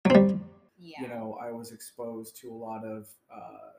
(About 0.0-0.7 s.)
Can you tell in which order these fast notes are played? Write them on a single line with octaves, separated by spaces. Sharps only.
F#3 C4 G3